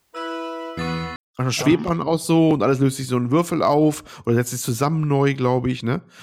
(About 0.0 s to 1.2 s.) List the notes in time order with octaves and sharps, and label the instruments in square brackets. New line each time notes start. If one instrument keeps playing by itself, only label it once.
[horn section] E4 B4 [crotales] E6
[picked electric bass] E2 [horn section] B3 [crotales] C#6 A6 C7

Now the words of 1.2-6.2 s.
Manchmal schwebt man auch so und alles löst sich so in Würfel auf oder setzt sich zusammen neu, glaube ich, ne?